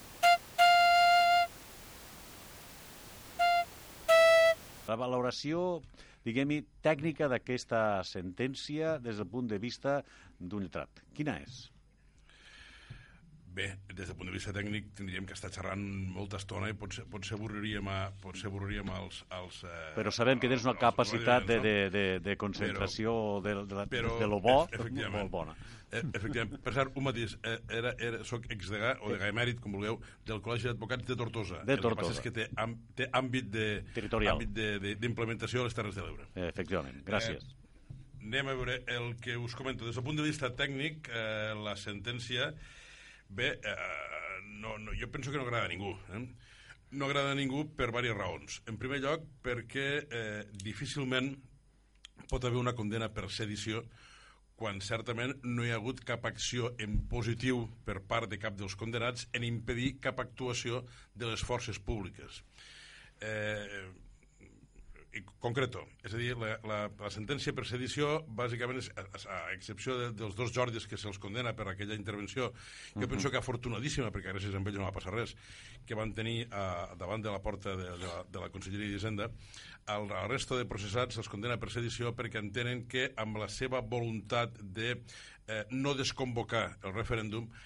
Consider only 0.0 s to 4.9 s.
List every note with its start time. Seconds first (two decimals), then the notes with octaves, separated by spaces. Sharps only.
0.23 F5
0.59 F5
3.39 F5
4.09 E5